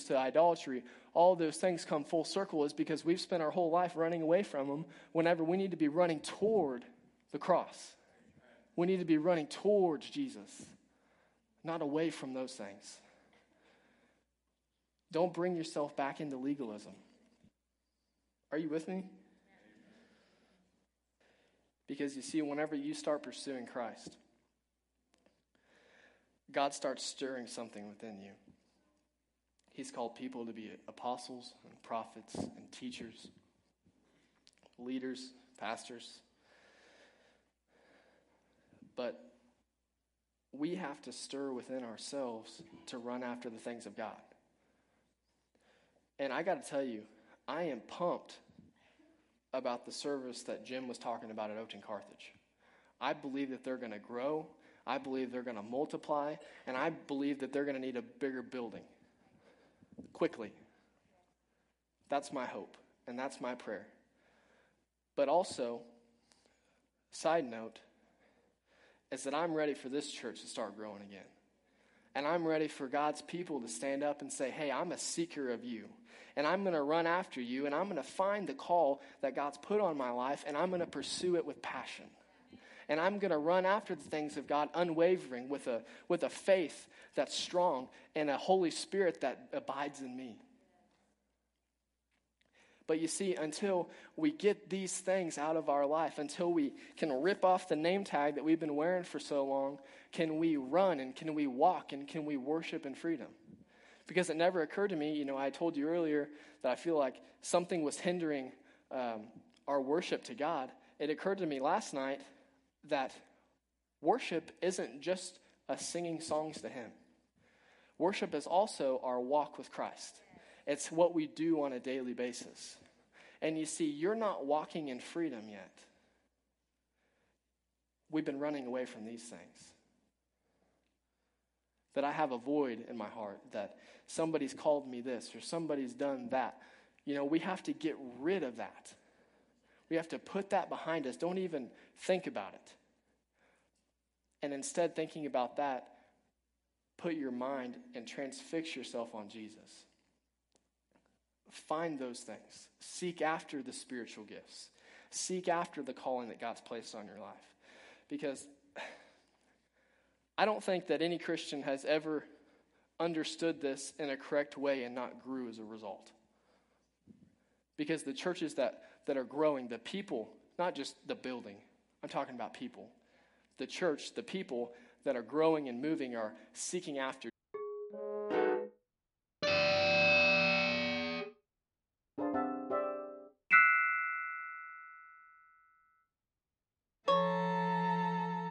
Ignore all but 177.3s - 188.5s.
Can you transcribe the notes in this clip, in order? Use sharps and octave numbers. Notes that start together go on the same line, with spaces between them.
G#4
G#3 C#5
D#4 F#4 A4 B4
G#4 D5
D4 G#4 B4 C5 F5 A5
C4 G4 G#4 E5 F#5 A5
G4 G#4 C5 D5 E5
E6 F#6 B6 C7 D7 E7
F3 A4 C#5 A#5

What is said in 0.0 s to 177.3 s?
to idolatry, all those things come full circle is because we've spent our whole life running away from them whenever we need to be running toward the cross. We need to be running towards Jesus, not away from those things. Don't bring yourself back into legalism. Are you with me? Because you see, whenever you start pursuing Christ, God starts stirring something within you. He's called people to be apostles and prophets and teachers, leaders, pastors. But we have to stir within ourselves to run after the things of God. And I got to tell you, I am pumped about the service that Jim was talking about at Oakton Carthage. I believe that they're going to grow I believe they're going to multiply, and I believe that they're going to need a bigger building quickly. That's my hope, and that's my prayer. But also, side note, is that I'm ready for this church to start growing again. And I'm ready for God's people to stand up and say, Hey, I'm a seeker of you. And I'm going to run after you. And I'm going to find the call that God's put on my life. And I'm going to pursue it with passion and I'm going to run after the things of God unwavering with a, with a faith that's strong and a Holy Spirit that abides in me. But you see, until we get these things out of our life, until we can rip off the name tag that we've been wearing for so long, can we run and can we walk and can we worship in freedom? Because it never occurred to me, you know, I told you earlier that I feel like something was hindering um, our worship to God. It occurred to me last night that worship isn't just us singing songs to Him. Worship is also our walk with Christ. It's what we do on a daily basis. And you see, you're not walking in freedom yet. We've been running away from these things. That I have a void in my heart, that somebody's called me this or somebody's done that. You know, we have to get rid of that. We have to put that behind us. Don't even think about it. And instead, thinking about that, put your mind and transfix yourself on Jesus. Find those things. Seek after the spiritual gifts. Seek after the calling that God's placed on your life. Because I don't think that any Christian has ever understood this in a correct way and not grew as a result. Because the churches that that are growing, the people, not just the building, I'm talking about people. The church, the people that are growing and moving are seeking after